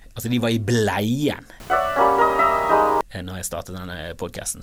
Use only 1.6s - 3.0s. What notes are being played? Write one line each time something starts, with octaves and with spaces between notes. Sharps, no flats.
C#5 D5 E5 F#5
G3 A#3 C#4
A#4 D#5
D#5 E5 A#5
G3 G#3 D#4